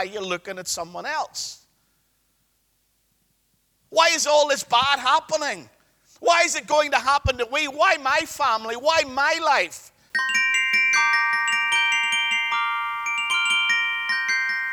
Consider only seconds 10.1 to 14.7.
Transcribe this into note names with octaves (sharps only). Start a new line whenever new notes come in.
C6 G6 A#6
F7
A#6 D7
C7 F7
A#6 D7
A#5 D6 G6 C7
A#6
A#6
F7
A#6 D7
A#5 G6 D7 G7
C7 F7
F7
D7 G7
C7 F7
A#5 D6 F6
D7
F7
C6 F6 D7 G7
F7
D7 G7
A#6 D7
C6 G6 A#6
G6 C7
A#6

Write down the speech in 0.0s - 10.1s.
are you looking at someone else? Why is all this bad happening? Why is it going to happen to we? Why my family? Why my life?